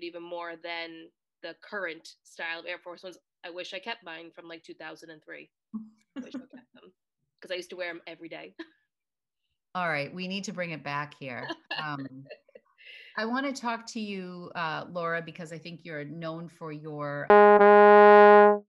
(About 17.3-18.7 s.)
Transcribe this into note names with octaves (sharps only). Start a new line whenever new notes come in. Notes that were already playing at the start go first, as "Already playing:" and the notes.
Already playing: G#3
G#3